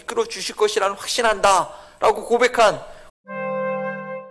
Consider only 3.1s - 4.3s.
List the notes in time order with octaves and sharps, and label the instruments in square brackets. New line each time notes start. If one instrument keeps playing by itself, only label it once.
[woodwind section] D#3 G3 C5